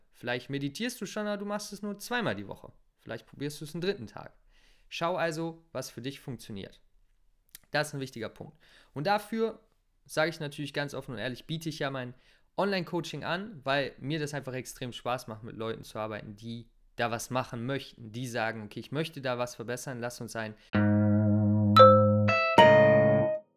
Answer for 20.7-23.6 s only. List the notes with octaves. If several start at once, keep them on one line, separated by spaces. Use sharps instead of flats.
G#2
C5 E6
E5
C#2 A2 D#5 A#5 F#7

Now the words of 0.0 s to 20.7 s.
Vielleicht meditierst du schon, aber du machst es nur zweimal die Woche. Vielleicht probierst du es einen dritten Tag. Schau also, was für dich funktioniert. Das ist ein wichtiger Punkt. Und dafür sage ich natürlich ganz offen und ehrlich, biete ich ja mein Online-Coaching an, weil mir das einfach extrem Spaß macht, mit Leuten zu arbeiten, die da was machen möchten, die sagen, okay, ich möchte da was verbessern, lass uns ein,